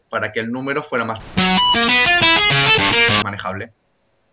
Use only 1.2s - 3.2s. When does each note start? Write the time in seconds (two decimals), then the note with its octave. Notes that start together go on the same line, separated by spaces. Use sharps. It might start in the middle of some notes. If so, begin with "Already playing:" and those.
1.38 F#3
1.57 B5
1.75 A#3
1.88 B3
2.06 F4
2.22 E4
2.36 G#4
2.50 C#3
2.66 A4
2.78 G2
2.92 A#3
3.09 G#2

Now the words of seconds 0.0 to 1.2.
para que el número fuera más